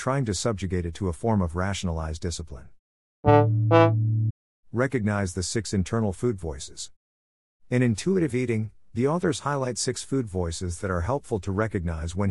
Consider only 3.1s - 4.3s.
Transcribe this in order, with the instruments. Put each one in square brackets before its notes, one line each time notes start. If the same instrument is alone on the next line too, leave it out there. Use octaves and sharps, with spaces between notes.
[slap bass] A2 G3 D4 [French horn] D3
[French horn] E3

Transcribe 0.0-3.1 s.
trying to subjugate it to a form of rationalized discipline.